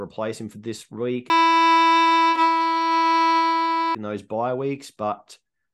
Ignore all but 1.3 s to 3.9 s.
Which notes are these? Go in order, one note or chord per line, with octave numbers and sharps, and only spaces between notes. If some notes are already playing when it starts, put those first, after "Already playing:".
Already playing: E4
E4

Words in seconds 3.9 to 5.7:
in those bye weeks, but